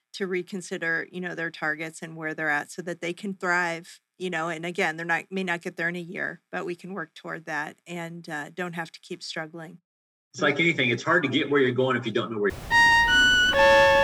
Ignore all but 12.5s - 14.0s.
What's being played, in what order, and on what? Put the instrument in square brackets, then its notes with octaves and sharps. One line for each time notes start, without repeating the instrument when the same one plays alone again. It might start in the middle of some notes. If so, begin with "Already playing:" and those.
[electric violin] A#5
F#6
C#5 A5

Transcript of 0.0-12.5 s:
to reconsider, you know, their targets and where they're at so that they can thrive, you know, and again, they're not, may not get there in a year, but we can work toward that and uh, don't have to keep struggling. It's like anything, it's hard to get where you're going if you don't know where